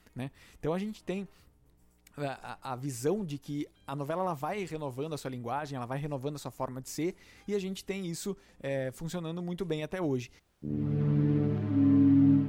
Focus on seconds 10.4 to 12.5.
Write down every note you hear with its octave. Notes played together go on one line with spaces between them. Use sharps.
D2 G#2 D3
C#4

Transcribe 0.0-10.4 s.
Né? Então a gente tem a, a, visão de que a novela ela vai renovando a sua linguagem, ela vai renovando a sua forma de ser, e a gente tem isso é, funcionando muito bem até hoje.